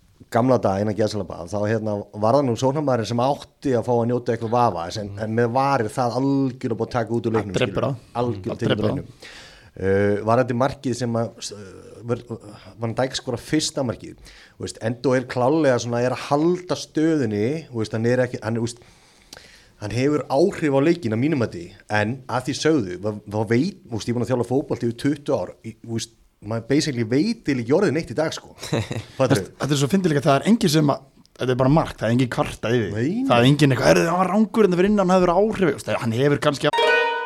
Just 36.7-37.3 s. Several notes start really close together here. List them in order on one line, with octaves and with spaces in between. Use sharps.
A#5 A#4 D#5 B4